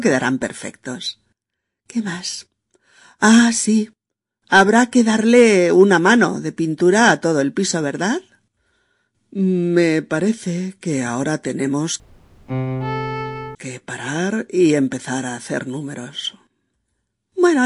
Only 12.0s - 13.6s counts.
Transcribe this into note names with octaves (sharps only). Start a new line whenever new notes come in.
C3
A4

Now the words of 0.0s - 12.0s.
quedarán perfectos. ¿Qué más? Ah, sí. Habrá que darle una mano de pintura a todo el piso, ¿verdad? Me parece que ahora tenemos